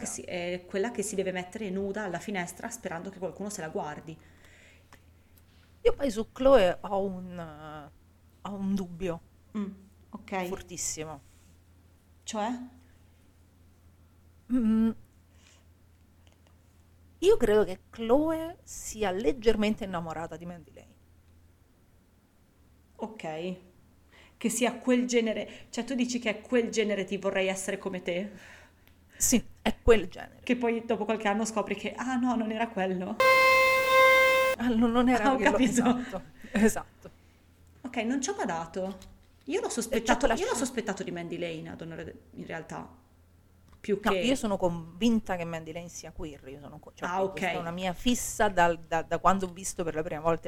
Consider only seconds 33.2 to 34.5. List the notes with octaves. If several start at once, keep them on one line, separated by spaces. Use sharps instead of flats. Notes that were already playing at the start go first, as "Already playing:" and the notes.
Already playing: C5
C5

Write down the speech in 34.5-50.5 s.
Ah, non non era Ah, quello- capito. Esatto, esatto. Ok, non ci ho badato. Io l'ho sospettato, io l'ho sospettato di Mandy Lane, ad onore- in realtà, più No, che... io sono convinta che Mandy Lane sia queer. Io sono, cioè, Ah, ok. Questa è una mia fissa dal- da, da quando ho visto per la prima volta